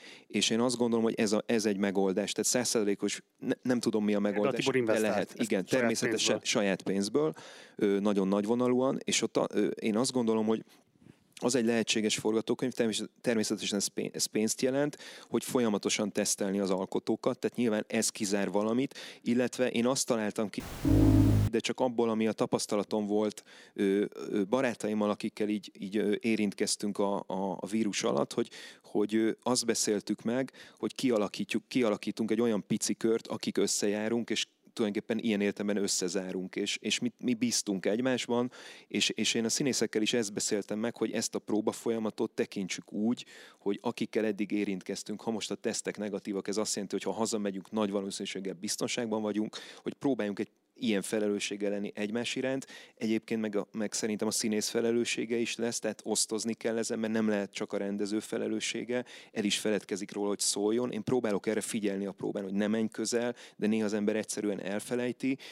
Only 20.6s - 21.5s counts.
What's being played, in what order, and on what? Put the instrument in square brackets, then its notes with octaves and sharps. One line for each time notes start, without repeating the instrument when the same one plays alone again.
[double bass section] G#1 [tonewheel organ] C#4 D#4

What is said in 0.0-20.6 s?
és én azt gondolom, hogy ez, a, ez egy megoldás. Tehát százszerzalékos, ne, nem tudom mi a megoldás, de lehet. Igen, természetesen saját pénzből, ö, nagyon nagyvonalúan, és ott a, ö, én azt gondolom, hogy az egy lehetséges forgatókönyv, természetesen ez pénzt jelent, hogy folyamatosan tesztelni az alkotókat, tehát nyilván ez kizár valamit, illetve én azt találtam ki,